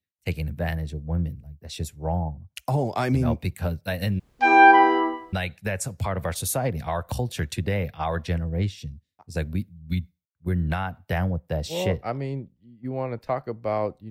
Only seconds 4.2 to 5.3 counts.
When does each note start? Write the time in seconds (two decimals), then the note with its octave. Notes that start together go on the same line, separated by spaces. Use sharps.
4.41 B3 E4 G4 G5
4.74 B5